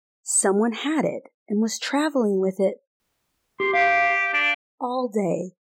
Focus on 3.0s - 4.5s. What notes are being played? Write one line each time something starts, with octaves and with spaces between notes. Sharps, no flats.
G4 C6
G4 F5
D4